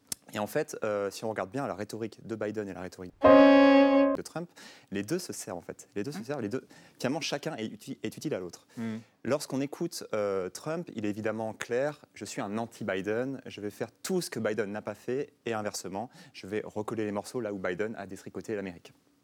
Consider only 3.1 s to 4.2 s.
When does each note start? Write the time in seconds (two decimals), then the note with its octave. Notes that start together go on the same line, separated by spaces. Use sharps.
3.24 C#4 C5 D#5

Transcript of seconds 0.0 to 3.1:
Et en fait, euh, si on regarde bien la rhétorique de Biden et la rhétorique